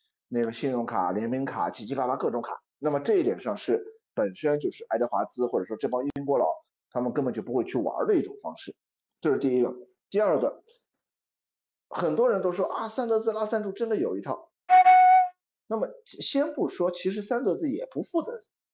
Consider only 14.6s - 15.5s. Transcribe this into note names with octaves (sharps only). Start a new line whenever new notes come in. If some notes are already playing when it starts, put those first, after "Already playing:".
F#5
F#5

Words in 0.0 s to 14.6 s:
那个信用卡、联名卡、七七八八各种卡。那么这一点上是本身就是爱德华兹或者说这帮英国佬他们根本就不会去玩的一种方式，这是第一个。第二个。很多人都说啊，三德子拉赞助真的有一套。